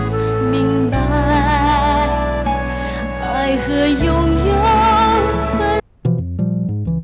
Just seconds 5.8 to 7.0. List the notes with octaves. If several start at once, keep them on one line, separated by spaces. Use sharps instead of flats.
B2 E3 F3
F2
A#2 F3 G3
G#2
C#2 E3